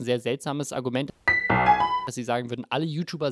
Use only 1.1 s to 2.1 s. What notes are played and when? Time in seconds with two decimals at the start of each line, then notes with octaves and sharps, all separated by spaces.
1.28 B6
1.50 B1
1.66 G#5
1.80 B5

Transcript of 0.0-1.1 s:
ein sehr seltsames Argument,